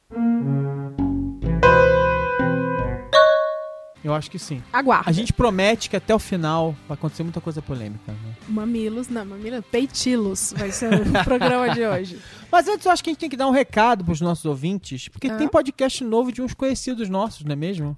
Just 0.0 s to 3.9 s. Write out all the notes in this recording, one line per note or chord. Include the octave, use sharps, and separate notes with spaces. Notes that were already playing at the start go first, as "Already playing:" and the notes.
A#3
C#3
F#1 C#4
A1 C3 E3
C#2 B2 E3 B4 C5
B2 E3 C4
G1 B2
C#5 D#5 C#6 F#6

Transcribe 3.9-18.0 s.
Eu acho que sim. Aguarda. A gente promete que até o final vai acontecer muita coisa polêmica. Né? Mamilos, não, mamilos, peitilos vai ser o programa de hoje. Mas antes eu acho que a gente tem que dar um recado pros nossos ouvintes, porque Ah. tem podcast novo de uns conhecidos nossos, não é mesmo?